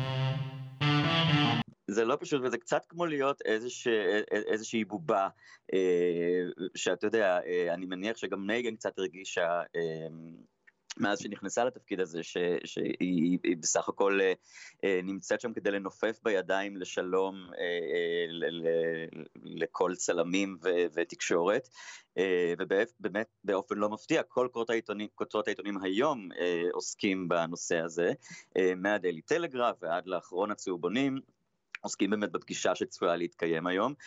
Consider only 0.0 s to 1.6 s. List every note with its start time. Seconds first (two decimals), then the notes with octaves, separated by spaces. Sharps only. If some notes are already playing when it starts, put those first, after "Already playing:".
Already playing: C3
0.81 D3
1.04 E3
1.28 D3
1.45 A#2